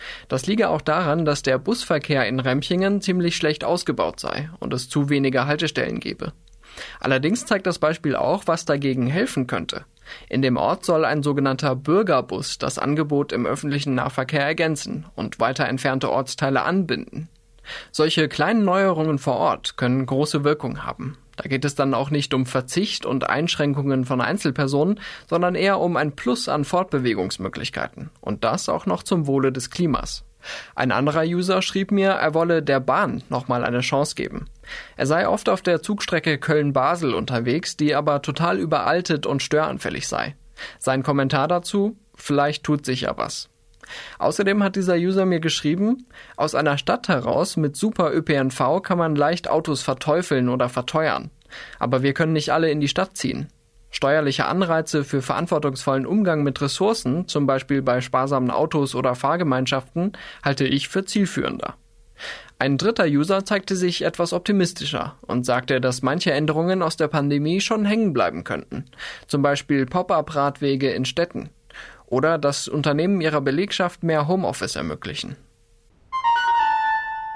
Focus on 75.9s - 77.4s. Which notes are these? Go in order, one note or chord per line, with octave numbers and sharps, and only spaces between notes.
C6
A#5
F#6
A#5
A5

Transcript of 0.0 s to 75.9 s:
Das liege auch daran, dass der Busverkehr in Remchingen ziemlich schlecht ausgebaut sei und es zu wenige Haltestellen gebe. Allerdings zeigt das Beispiel auch, was dagegen helfen könnte. In dem Ort soll ein sogenannter Bürgerbus das Angebot im öffentlichen Nahverkehr ergänzen und weiter entfernte Ortsteile anbinden. Solche kleinen Neuerungen vor Ort können große Wirkung haben. Da geht es dann auch nicht um Verzicht und Einschränkungen von Einzelpersonen, sondern eher um ein Plus an Fortbewegungsmöglichkeiten. Und das auch noch zum Wohle des Klimas. Ein anderer User schrieb mir, er wolle der Bahn nochmal eine Chance geben. Er sei oft auf der Zugstrecke Köln-Basel unterwegs, die aber total überaltet und störanfällig sei. Sein Kommentar dazu, vielleicht tut sich ja was. Außerdem hat dieser User mir geschrieben, aus einer Stadt heraus mit super ÖPNV kann man leicht Autos verteufeln oder verteuern. Aber wir können nicht alle in die Stadt ziehen. Steuerliche Anreize für verantwortungsvollen Umgang mit Ressourcen, zum Beispiel bei sparsamen Autos oder Fahrgemeinschaften, halte ich für zielführender. Ein dritter User zeigte sich etwas optimistischer und sagte, dass manche Änderungen aus der Pandemie schon hängen bleiben könnten. Zum Beispiel Pop-up-Radwege in Städten oder das Unternehmen ihrer Belegschaft mehr Homeoffice ermöglichen.